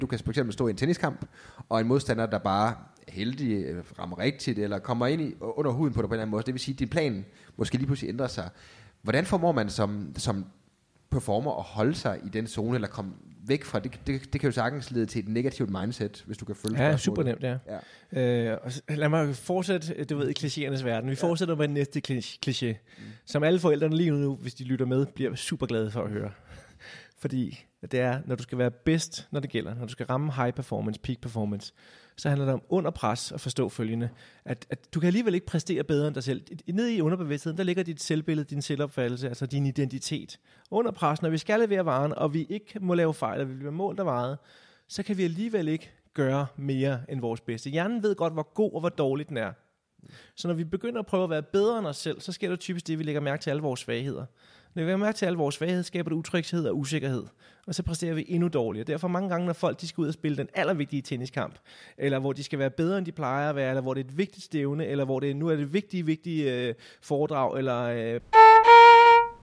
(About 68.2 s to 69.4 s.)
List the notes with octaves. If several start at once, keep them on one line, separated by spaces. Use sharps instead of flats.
A4
A#4